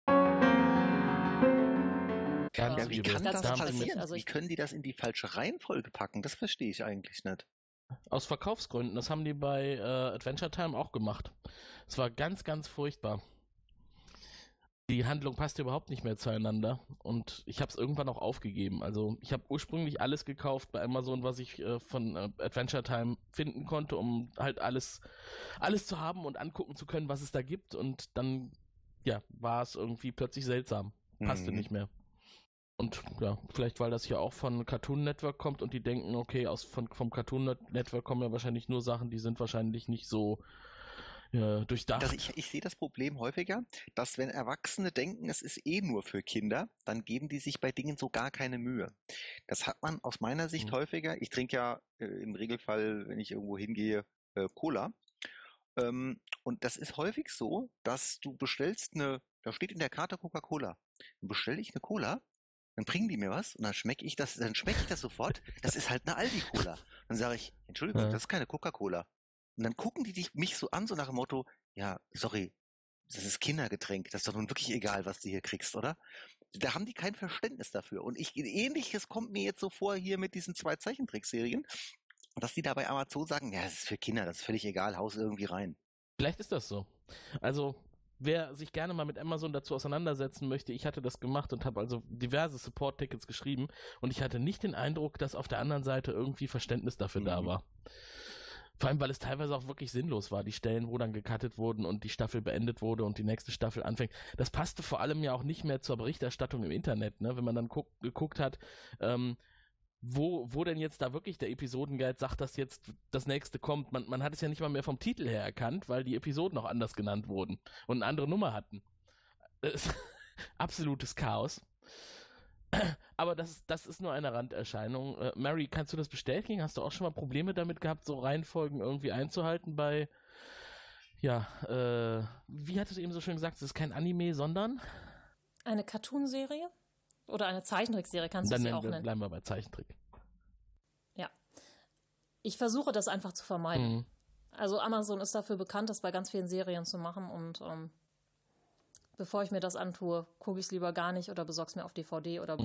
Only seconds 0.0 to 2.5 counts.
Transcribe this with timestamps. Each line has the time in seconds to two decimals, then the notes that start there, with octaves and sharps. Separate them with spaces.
0.08 F#3 C#4 C#5
0.25 E2
0.41 A#3 C4 C5
0.58 E2
0.76 F#3
0.92 C#3
1.08 F#3
1.25 F#3
1.42 F#3 C4 C5
1.58 A3
1.76 F#2
1.92 F#2
2.09 A3
2.26 D3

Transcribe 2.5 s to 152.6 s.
Ganz Ja, wie übel. kann das passieren? also wie ich- können die das in die falsche Reihenfolge packen? Das verstehe ich eigentlich nicht. Aus Verkaufsgründen. Das haben die bei äh, Adventure Time auch gemacht. Es war ganz, ganz furchtbar. Die Handlung passte überhaupt nicht mehr zueinander und ich habe es irgendwann auch aufgegeben. Also ich habe ursprünglich alles gekauft bei Amazon, was ich äh, von äh, Adventure Time finden konnte, um halt alles, alles zu haben und angucken zu können, was es da gibt. Und dann, ja, war es irgendwie plötzlich seltsam. Passte Mhm. nicht mehr. Und ja, vielleicht weil das hier auch von Cartoon Network kommt und die denken, okay, aus von, vom Cartoon Net- Network kommen ja wahrscheinlich nur Sachen, die sind wahrscheinlich nicht so äh, durchdacht. Das, ich, ich sehe das Problem häufiger, dass wenn Erwachsene denken, es ist eh nur für Kinder, dann geben die sich bei Dingen so gar keine Mühe. Das hat man aus meiner Sicht Mhm. häufiger. Ich trinke ja äh, im Regelfall, wenn ich irgendwo hingehe, äh, Cola. Ähm, und das ist häufig so, dass du bestellst eine, da steht in der Karte Coca-Cola. Dann bestelle ich eine Cola, dann bringen die mir was und dann schmecke ich das, dann schmecke ich das sofort. Das ist halt eine Aldi-Cola. Dann sage ich, Entschuldigung, Ja. das ist keine Coca-Cola. Und dann gucken die dich, mich so an, so nach dem Motto, ja, sorry, das ist Kindergetränk, das ist doch nun wirklich egal, was du hier kriegst, oder? Da haben die kein Verständnis dafür. Und ich, ähnliches kommt mir jetzt so vor hier mit diesen zwei Zeichentrickserien, dass die da bei Amazon sagen, ja, das ist für Kinder, das ist völlig egal, haus irgendwie rein. Vielleicht ist das so. Also, wer sich gerne mal mit Amazon dazu auseinandersetzen möchte, ich hatte das gemacht und habe also diverse Support-Tickets geschrieben und ich hatte nicht den Eindruck, dass auf der anderen Seite irgendwie Verständnis dafür da Mhm. war. Vor allem, weil es teilweise auch wirklich sinnlos war, die Stellen, wo dann gecuttet wurden und die Staffel beendet wurde und die nächste Staffel anfängt. Das passte vor allem ja auch nicht mehr zur Berichterstattung im Internet, ne? wenn man dann guck, geguckt hat, ähm, wo, wo denn jetzt da wirklich der Episodenguide sagt, dass jetzt das nächste kommt. Man, man hat es ja nicht mal mehr vom Titel her erkannt, weil die Episoden noch anders genannt wurden und eine andere Nummer hatten. Absolutes Chaos. Aber das, ist- das ist nur eine Randerscheinung. Äh, Mary, kannst du das bestätigen? Hast du auch schon mal Probleme damit gehabt, so Reihenfolgen irgendwie einzuhalten bei, ja, äh, wie hattest du eben so schön gesagt, es ist kein Anime, sondern? Eine Cartoonserie? Oder eine Zeichentrickserie kannst du Dann sie nennen auch nennen. bleiben wir bei Zeichentrick. Ja. Ich versuche das einfach zu vermeiden. Mhm. Also Amazon ist dafür bekannt, das bei ganz vielen Serien zu machen und ähm, bevor ich mir das antue, gucke ich es lieber gar nicht oder besorge es mir auf DVD oder Mhm.